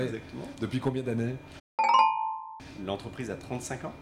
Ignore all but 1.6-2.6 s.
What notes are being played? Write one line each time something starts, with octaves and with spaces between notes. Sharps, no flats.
A5
G#5
A#5
C6
A5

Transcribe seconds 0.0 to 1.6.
Exactement. Depuis combien d'années?